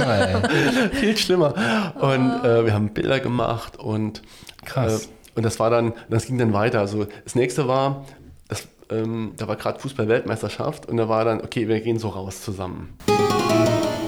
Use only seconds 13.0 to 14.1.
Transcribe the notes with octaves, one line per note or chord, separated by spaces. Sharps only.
G#4
G4
F#4
F4
A#2 E4
D#4
D4